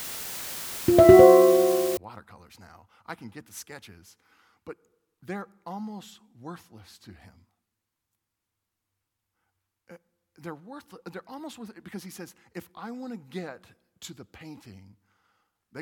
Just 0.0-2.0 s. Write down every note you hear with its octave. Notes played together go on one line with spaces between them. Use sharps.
F4
E5
F#4
C5